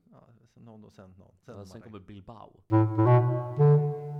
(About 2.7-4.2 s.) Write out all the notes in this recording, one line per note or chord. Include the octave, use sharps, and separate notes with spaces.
A2
A2
B2
D3